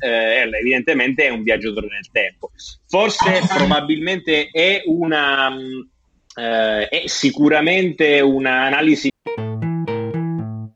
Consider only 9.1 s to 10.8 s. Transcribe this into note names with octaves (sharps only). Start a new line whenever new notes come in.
A#4
A2 A4
E3
A2 A#4
E3
A2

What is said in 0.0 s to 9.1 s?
eh, evidentemente è un viaggiatore nel tempo. Forse probabilmente è una... Eh, è sicuramente un'analisi